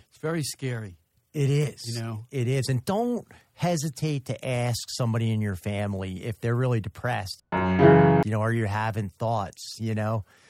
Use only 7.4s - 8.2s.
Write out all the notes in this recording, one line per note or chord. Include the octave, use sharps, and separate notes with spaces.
F#2
C#3 E3